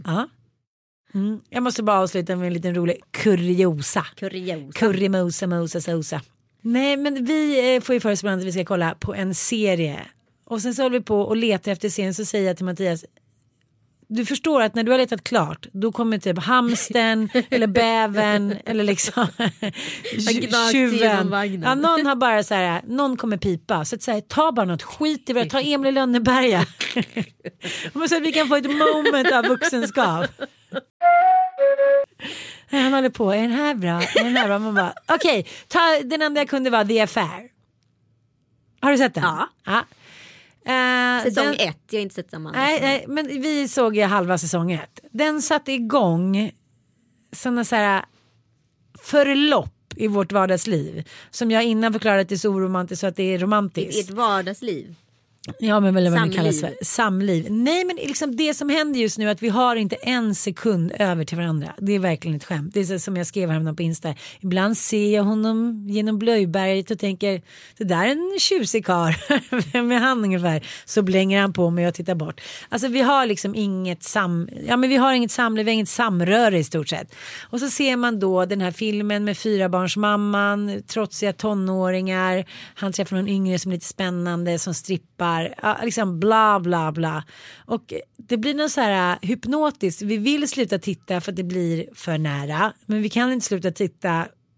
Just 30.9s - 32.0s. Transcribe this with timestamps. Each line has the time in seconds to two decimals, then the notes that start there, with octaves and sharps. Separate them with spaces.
31.02 F5
31.22 F#5
31.59 C#5
31.77 C#5